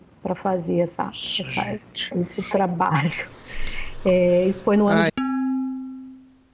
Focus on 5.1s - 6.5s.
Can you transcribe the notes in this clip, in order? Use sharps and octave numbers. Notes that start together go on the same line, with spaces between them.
C4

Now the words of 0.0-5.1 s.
para fazer essa, essa, esse trabalho. É, isso foi no ano Ai.